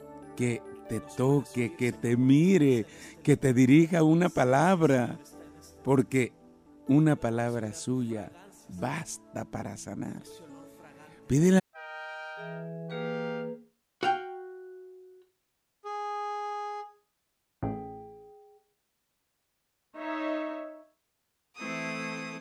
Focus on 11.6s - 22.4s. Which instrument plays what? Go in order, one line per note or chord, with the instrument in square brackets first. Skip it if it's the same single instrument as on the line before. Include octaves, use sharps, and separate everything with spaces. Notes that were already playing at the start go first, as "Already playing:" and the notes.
[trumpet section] A#4 D#5 G5
[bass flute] E3 [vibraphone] G#4 E5
[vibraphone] A#3 G#4 B4 [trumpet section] D#4 G4 F5
[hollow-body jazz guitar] F#4 F5 G5
[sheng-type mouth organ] G#4
[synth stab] A1 A2 [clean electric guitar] G#4 G5
[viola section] D#4 C#5 E5
[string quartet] E3 A3 C4 E4 A4 D#6